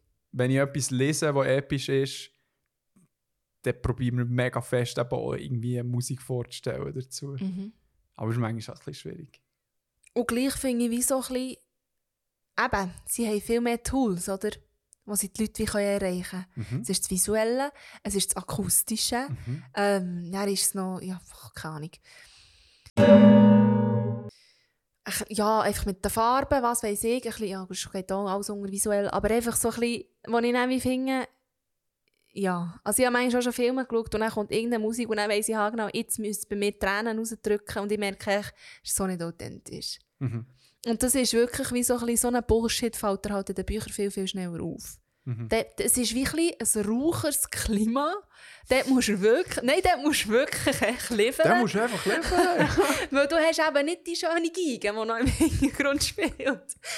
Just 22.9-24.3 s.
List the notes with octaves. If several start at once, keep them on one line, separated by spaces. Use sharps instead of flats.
A#2 G#3 B3 D5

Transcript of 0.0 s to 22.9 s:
wenn ich etwas lese, das episch ist, dann probieren wir mega fest eben auch irgendwie Musik vorzustellen dazu. Aber es ist manchmal auch ein bisschen schwierig. Und gleich finde ich wie so ein bisschen, eben, sie haben viel mehr Tools, oder? Wo sie die Leute wie können erreichen können. Es ist das Visuelle, es ist das Akustische, ähm, dann ist es noch, ja, keine Ahnung.